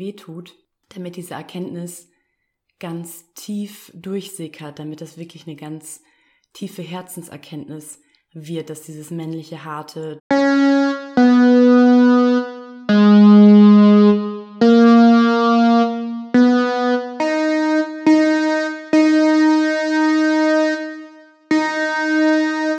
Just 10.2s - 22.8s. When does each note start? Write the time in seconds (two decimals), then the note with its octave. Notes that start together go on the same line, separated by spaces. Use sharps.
10.31 C#4
11.17 B3
12.89 G#3
14.61 A#3
16.34 B3
17.20 D#4
18.06 D#4
18.93 D#4
21.51 D#4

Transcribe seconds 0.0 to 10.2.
weh tut, damit diese Erkenntnis ganz tief durchsickert, damit das wirklich eine ganz tiefe Herzenserkenntnis wird, dass dieses männliche, harte